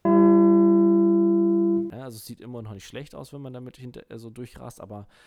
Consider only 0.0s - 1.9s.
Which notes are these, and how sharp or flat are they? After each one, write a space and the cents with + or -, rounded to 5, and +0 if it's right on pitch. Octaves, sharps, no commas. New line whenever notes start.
G3 +0 E4 +40